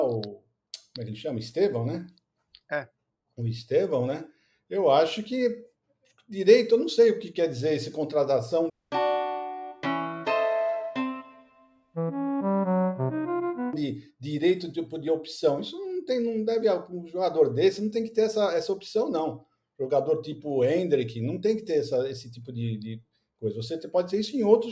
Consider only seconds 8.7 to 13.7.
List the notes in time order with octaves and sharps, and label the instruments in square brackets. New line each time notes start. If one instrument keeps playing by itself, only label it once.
[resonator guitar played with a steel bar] D4 F#4
E3 C#4
[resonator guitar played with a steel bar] A4 C5 D#5 [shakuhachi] E5
[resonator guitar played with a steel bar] C4
[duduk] E3
C#4
G3
F#3
C3
D#4
F4
F4
B3